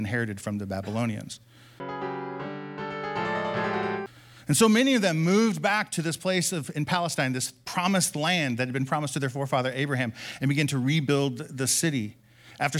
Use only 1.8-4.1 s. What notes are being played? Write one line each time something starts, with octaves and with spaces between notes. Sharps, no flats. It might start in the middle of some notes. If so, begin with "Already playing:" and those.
Already playing: C#3 F#3 B4
G#4
C#3 F#3 G4
D3 G3
D3 G3 A4
A4
G#4
A2 F3 G#3 A4
D5
D#5
D5
A2 F3 G#3
G4
F#4
G4